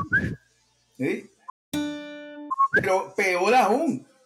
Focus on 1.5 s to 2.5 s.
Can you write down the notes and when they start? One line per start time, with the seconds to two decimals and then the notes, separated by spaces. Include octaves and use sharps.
1.73 D4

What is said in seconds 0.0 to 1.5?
¿Sí?